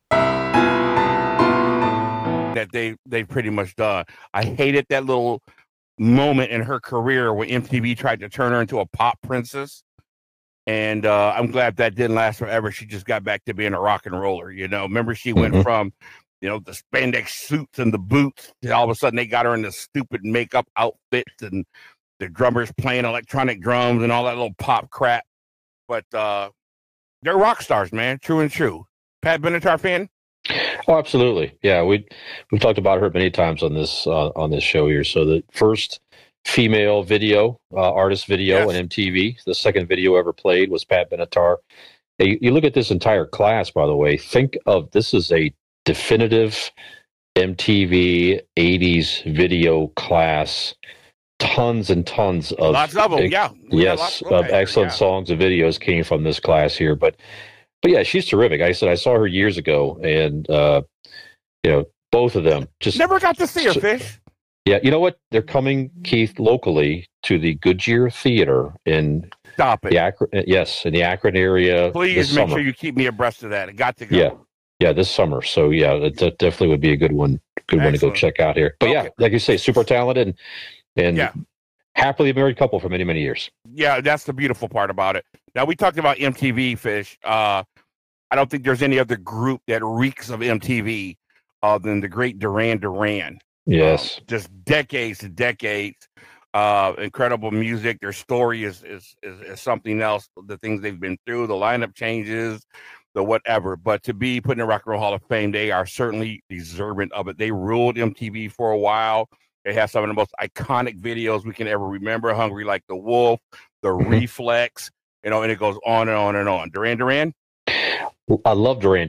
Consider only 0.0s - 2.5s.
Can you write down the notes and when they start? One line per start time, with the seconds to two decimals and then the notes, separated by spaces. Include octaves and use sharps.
0.11 C2 E5
0.54 B2 B3 F4 G#5
0.96 C2 A5
1.39 B2 B3 F4 C6
1.82 A2 A5
2.25 E3 B3 E4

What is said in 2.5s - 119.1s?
that they they pretty much done. I hated that little moment in her career when MTV tried to turn her into a pop princess. And uh, I'm glad that didn't last forever. She just got back to being a rock and roller. You know, remember she went Mhm. from, you know, the spandex suits and the boots. to all of a sudden, they got her in the stupid makeup outfits and the drummers playing electronic drums and all that little pop crap. But uh, they're rock stars, man. True and true. Pat Benatar fan? Oh, absolutely. Yeah, we we've talked about her many times on this uh, on this show here. So the first female video uh, artist video Yes. on MTV. The second video ever played was Pat Benatar. Hey, you look at this entire class, by the way. Think of this is a definitive MTV '80s video class. Tons and tons of Lots of them. Yeah. We yes, of excellent yeah. songs and videos came from this class here. But but yeah, she's terrific. I said I saw her years ago, and uh, you know both of them just Never got to see her, So- Fish. yeah. You know what? They're coming, Keith, locally to the Goodyear Theater in Stop it. the Akron. uh, Yes, in the Akron area. Please make summer. sure you keep me abreast of that. It got to go. Yeah, yeah, this summer. So yeah, that, that definitely would be a good one. Good one to go check out here. But yeah, like you say, super talented and, and Yeah. Happily married couple for many many years. yeah, that's the beautiful part about it. Now we talked about MTV fish. Uh, I don't think there's any other group that reeks of MTV uh, than the great Duran Duran. Yes. Um, just decades and decades. Uh, incredible music. Their story is, is is is something else. The things they've been through, the lineup changes, the whatever. But to be put in the Rock and Roll Hall of Fame, they are certainly deserving of it. They ruled MTV for a while. They have some of the most iconic videos we can ever remember. Hungry like the Wolf, the Mhm. Reflex, you know, and it goes on and on and on. Duran Duran. I love Duran